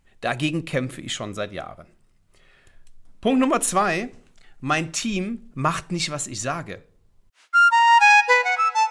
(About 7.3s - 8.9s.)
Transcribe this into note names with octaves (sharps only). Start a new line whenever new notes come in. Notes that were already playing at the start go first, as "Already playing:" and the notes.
F6
A#5
G#5
B4
F#5
E6
A5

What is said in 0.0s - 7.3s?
dagegen kämpfe ich schon seit Jahren. Punkt Nummer zwei, mein Team macht nicht, was ich sage.